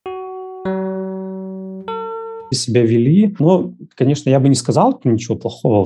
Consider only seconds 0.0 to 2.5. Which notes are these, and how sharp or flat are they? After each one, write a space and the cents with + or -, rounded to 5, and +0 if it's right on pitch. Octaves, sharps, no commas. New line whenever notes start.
F#4 +20
F#3 +45
A4 +45